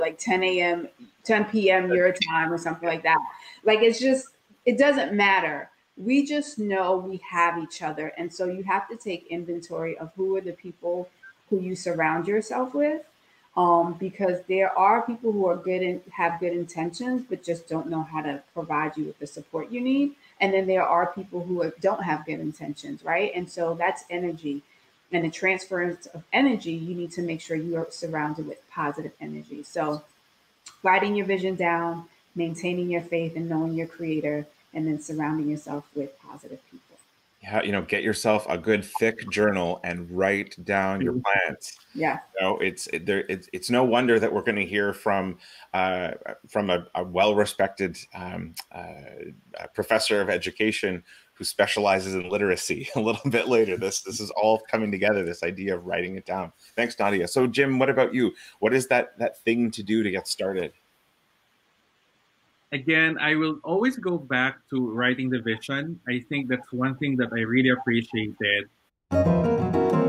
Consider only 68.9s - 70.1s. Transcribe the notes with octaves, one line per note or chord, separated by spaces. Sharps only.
F#2 C#4 G#4 D#5
D#2 F3 B4 C5 E5
A#3 B3 A#4
B2 F3 F#3
B3 C#4 E4 F#4 A#4
D#3 E3 A#3 C4 C#5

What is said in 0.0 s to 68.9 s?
Like 10 a.m., 10 p.m. your time or something like that. Like it's just, it doesn't matter. We just know we have each other. And so you have to take inventory of who are the people who you surround yourself with um, because there are people who are good and have good intentions, but just don't know how to provide you with the support you need. And then there are people who don't have good intentions, right? And so that's energy. And the transference of energy, you need to make sure you are surrounded with positive energy. So, writing your vision down, maintaining your faith and knowing your creator, and then surrounding yourself with positive people you know get yourself a good thick journal and write down your mm-hmm. plans. Yeah. You know it's it, there it's, it's no wonder that we're going to hear from uh, from a, a well-respected um, uh, professor of education who specializes in literacy a little bit later. This this is all coming together this idea of writing it down. Thanks nadia. So jim what about you? What is that that thing to do to get started again, I will always go back to writing the vision. I think that's one thing that I really appreciated.